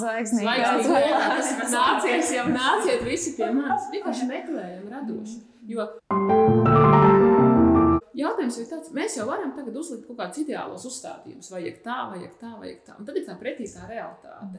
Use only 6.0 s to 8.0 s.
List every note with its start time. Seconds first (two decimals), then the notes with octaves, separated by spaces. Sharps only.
6.11 G3 C6
6.28 A3 G5
6.47 A#2
6.65 D2 E6
6.75 D6
6.84 G3 C6
6.93 A#5
7.02 G3 A5
7.20 A#3
7.38 C3
7.56 E2
7.75 F2 D6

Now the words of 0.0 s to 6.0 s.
Zvaigznīgi. Nāciet, jau nāciet visi pie manis. Vienkārši meklējam radoši. Jo